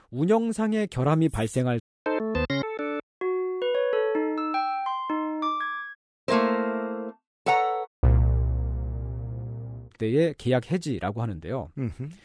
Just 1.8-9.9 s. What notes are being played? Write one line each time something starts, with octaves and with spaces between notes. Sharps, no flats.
D#4 A4 C5
A3
D#2 B3 C5 A5
C#3 C#4 C6 A#6
A4
D4 A4
F#4
B4
C#5
A4
D#4
E6
G5
C6
D#4
D6
G#6
A3 A#3 E4 A#4 C5
A4 B4 C#5 F#5 A#5
C2 A#2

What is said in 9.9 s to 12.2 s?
때의 계약 해지라고 하는데요. 음흠.